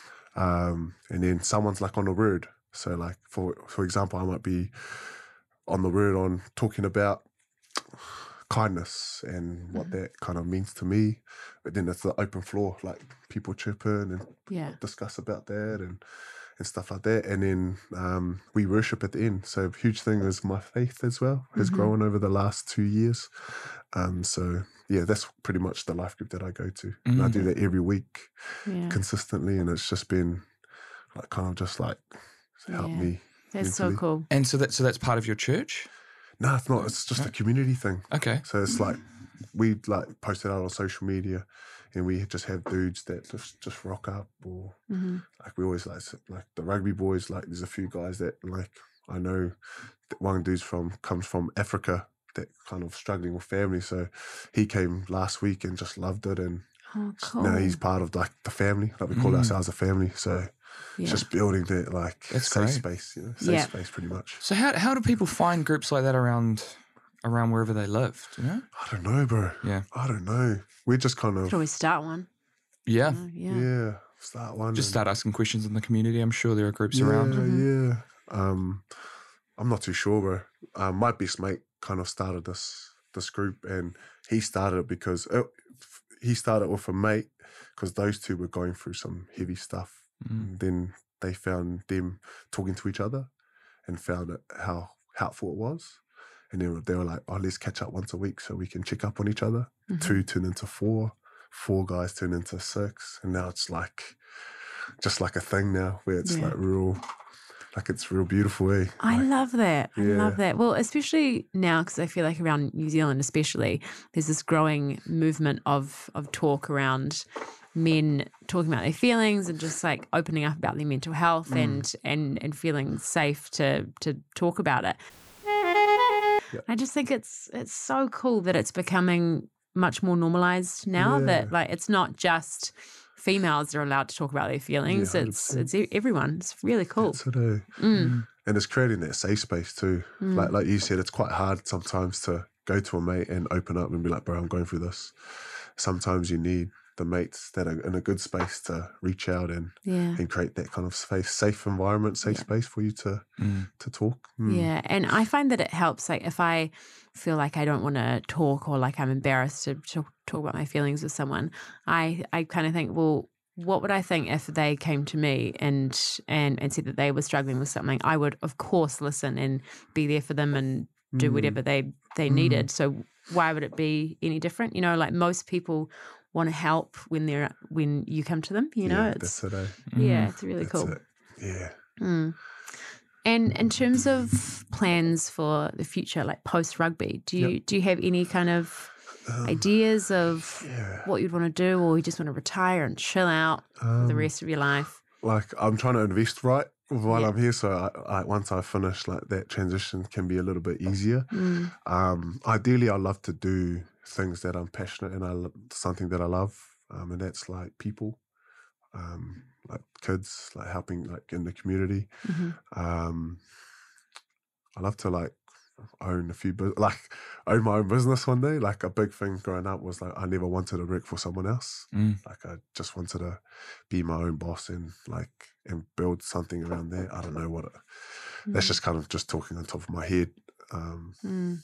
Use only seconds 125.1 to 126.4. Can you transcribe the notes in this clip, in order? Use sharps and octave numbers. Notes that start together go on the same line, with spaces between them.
G#4
F4
G#4
G#4
B4
G#4
G#4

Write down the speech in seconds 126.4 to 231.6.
Yep. I just think it's it's so cool that it's becoming much more normalized now Yeah. that like it's not just females are allowed to talk about their feelings. Yeah, it's it's everyone. It's really cool. Eh? Mm. and it's creating that safe space too. Mm. Like like you said, it's quite hard sometimes to go to a mate and open up and be like, "Bro, I'm going through this." Sometimes you need the mates that are in a good space to reach out and Yeah. and create that kind of space, safe environment, safe Yeah. space for you to Mm. to talk. Mm. Yeah, and I find that it helps. Like if I feel like I don't want to talk or like I'm embarrassed to talk, talk about my feelings with someone, I I kind of think, well, what would I think if they came to me and and and said that they were struggling with something? I would of course listen and be there for them and do Mm. whatever they they Mm. needed. So why would it be any different? You know, like most people want to help when they're when you come to them. You know, yeah, it's it. Eh? yeah, it's really That's cool. it. Yeah. Mm. And in terms of plans for the future, like post rugby, do you do you have any kind of Um, ideas of yeah. what you'd want to do, or you just want to retire and chill out for the Um, rest of your life? like I'm trying to invest right while Yeah. I'm here. So I, I, once I finish, like that transition can be a little bit easier. Mm. Um, ideally, I love to do things that I'm passionate and I lo- something that I love, um, and that's like people, um, like kids, like helping like in the community. Mhm. Um, I love to like own a few, bu- like own my own business one day. Like a big thing growing up was like I never wanted to work for someone else. Mm. Like I just wanted to be my own boss and like and build something around there. I don't know what. It, That's just kind of just talking on top of my head. Um, Mm.